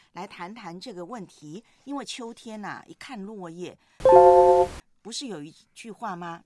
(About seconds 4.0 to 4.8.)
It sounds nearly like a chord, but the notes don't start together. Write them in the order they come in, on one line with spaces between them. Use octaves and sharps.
C5 A5 F#4 F5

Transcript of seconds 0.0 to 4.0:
来谈谈这个问题。因为秋天呐、一看落叶，